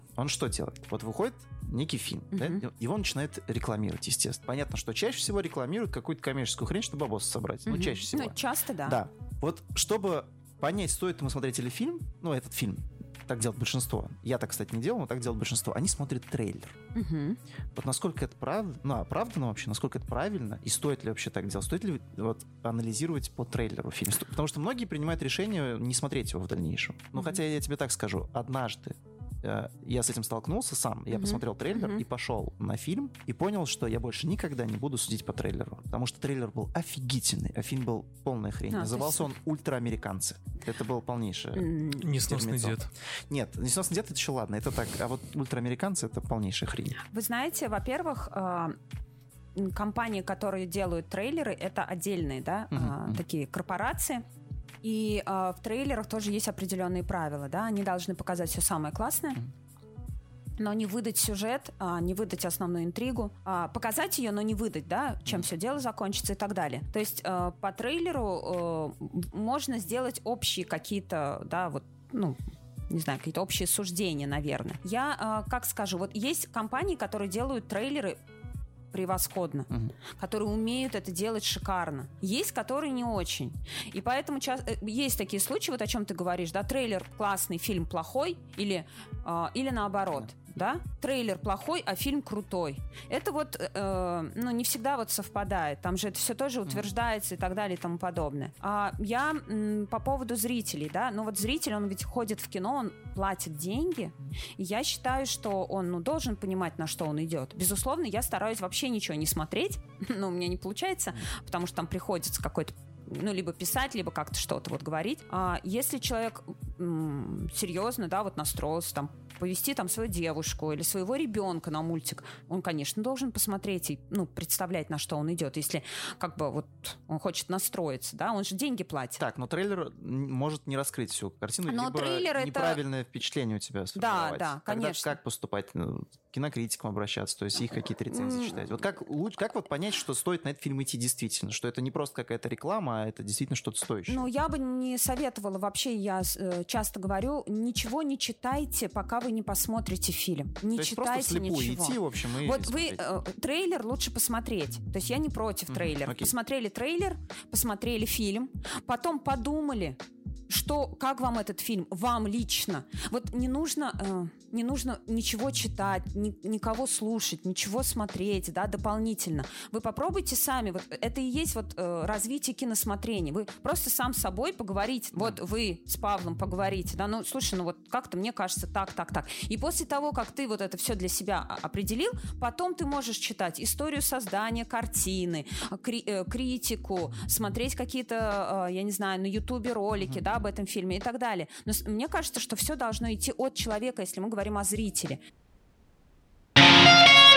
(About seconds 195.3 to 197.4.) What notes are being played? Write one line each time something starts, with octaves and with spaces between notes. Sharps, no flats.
C#3 F3
F5
C#5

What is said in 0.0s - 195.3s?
Он что делает? Вот выходит некий фильм, да, Мгм. его начинает рекламировать, естественно. Понятно, что чаще всего рекламируют какую-то коммерческую хрень, чтобы бабосы собрать. Ну, Мгм. чаще всего. Ну, часто, да. Да. Вот чтобы понять, стоит ему смотреть или фильм, ну, этот фильм, так делает большинство. Я так, кстати, не делал, но так делает большинство. Они смотрят трейлер. Мгм. Вот насколько это правда, ну, оправдано вообще, насколько это правильно, и стоит ли вообще так делать? Стоит ли вот анализировать по трейлеру фильм? Потому что многие принимают решение не смотреть его в дальнейшем. Ну, Мгм. хотя я тебе так скажу, однажды я с этим столкнулся сам. Я посмотрел трейлер и пошел на фильм и понял, что я больше никогда не буду судить по трейлеру. Потому что трейлер был офигительный, а фильм был полная хрень. А, Назывался он «Ультраамериканцы». Это был полнейшее... Несносный терминцо. дед. Нет, «Несносный дед»— это еще ладно, это так. А вот «Ультраамериканцы»— это полнейшая хрень. Вы знаете, во-первых, э, компании, которые делают трейлеры, это отдельные, да, Мгм, э, такие корпорации. И э, в трейлерах тоже есть определенные правила, да, они должны показать все самое классное. Но не выдать сюжет, а, не выдать основную интригу, а, показать ее, но не выдать, да, чем все дело закончится и так далее. То есть по трейлеру можно сделать общие какие-то, да, вот, ну, не знаю, какие-то общие суждения, наверное. Я, как скажу, вот есть компании, которые делают трейлеры превосходно, Мгм. которые умеют это делать шикарно. Есть, которые не очень. И поэтому час- э, есть такие случаи, вот о чем ты говоришь, да, трейлер классный, фильм плохой, или, э, или наоборот. Да. Трейлер плохой, а фильм крутой. Это вот, э, ну, не всегда вот совпадает. Там же это все тоже утверждается и так далее и тому подобное. А я м, по поводу зрителей, да, ну вот зритель, он ведь ходит в кино, он платит деньги, и я считаю, что он ну, должен понимать, на что он идет. Безусловно, я стараюсь вообще ничего не смотреть, но у меня не получается, потому что там приходится какой-то ну, либо писать, либо как-то что-то вот говорить. А если человек м, серьезно, да, вот настроился, там, повести там свою девушку или своего ребенка на мультик, он, конечно, должен посмотреть и, ну, представлять, на что он идет, если как бы вот он хочет настроиться, да, он же деньги платит. Так, но трейлер может не раскрыть всю картину, Но либо трейлер это- неправильное впечатление у тебя да, Тогда конечно. как поступать? Ну, К кинокритикам обращаться, то есть их какие-то рецензии читать. Вот как, как вот понять, что стоит на этот фильм идти действительно? Что это не просто какая-то реклама, а это действительно что-то стоящее? Ну, я бы не советовала вообще, я э, часто говорю, ничего не читайте, пока вы не посмотрите фильм. Не то читайте ничего. идти, в общем, и Вот вы э, трейлер лучше посмотреть. То есть я не против трейлера. окей. Посмотрели трейлер, посмотрели фильм, потом подумали, что как вам этот фильм, вам лично. Вот не нужно, э, не нужно ничего читать, ни- никого слушать, ничего смотреть, да, дополнительно. Вы попробуйте сами. Вот это и есть вот э, развитие киносмотрения. Вы просто сам с собой поговорите. Вот вы с Павлом поговорите, да, ну слушай, ну вот как-то мне кажется так, так, так. И после того, как ты вот это все для себя определил, потом ты можешь читать историю создания картины, кри- э, критику, смотреть какие-то, э, я не знаю, на Ютубе ролики, да, об этом фильме и так далее. Но мне кажется, что все должно идти от человека, если мы говорим о зрителе.